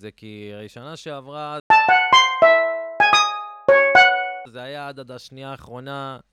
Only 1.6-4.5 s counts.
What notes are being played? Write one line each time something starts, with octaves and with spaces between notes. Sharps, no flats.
A5
F#5
C6
E5
G#5
D#6
C#5
F#5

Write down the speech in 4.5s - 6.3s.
זה היה עד עד השנייה האחרונה,